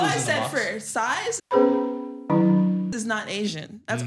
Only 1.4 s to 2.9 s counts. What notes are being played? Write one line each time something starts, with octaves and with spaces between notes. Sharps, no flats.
B3 C#4 G#4 B4 C5 B5
D#3 F#3 D4 E4